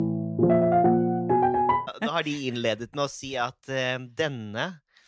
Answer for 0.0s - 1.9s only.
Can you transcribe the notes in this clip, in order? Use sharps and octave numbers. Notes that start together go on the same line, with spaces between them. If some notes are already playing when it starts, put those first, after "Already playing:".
Already playing: A2 E3
A#2 F3
E5
E5
F5
A#2 F3 F#5
B2 G#5
G5
G#5
B5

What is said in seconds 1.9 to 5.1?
da har de innledet med å si at eh, denne